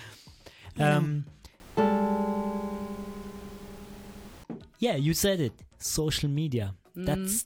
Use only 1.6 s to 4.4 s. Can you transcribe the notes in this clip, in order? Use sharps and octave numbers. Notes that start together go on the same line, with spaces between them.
G3 G#3 A4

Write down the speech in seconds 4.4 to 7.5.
yeah, you said it. Social media. That's Mhm.